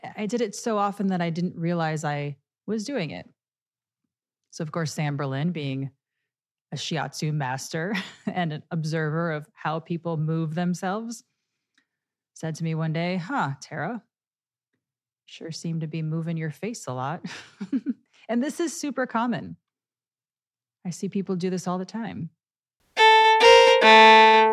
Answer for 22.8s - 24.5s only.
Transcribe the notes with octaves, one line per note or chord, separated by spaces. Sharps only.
A4
A#4 C5
A3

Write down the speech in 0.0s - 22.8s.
I did it so often that I didn't realize I was doing it. So, of course, Sam Berlin, being a shiatsu master and an observer of how people move themselves, said to me one day, Huh, Tara, sure seem to be moving your face a lot. and this is super common. I see people do this all the time.